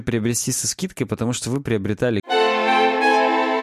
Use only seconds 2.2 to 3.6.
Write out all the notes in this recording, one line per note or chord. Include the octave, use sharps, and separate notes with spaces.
A3 C4 F4 A4 F#5
G5
C4 E4 A4 G#5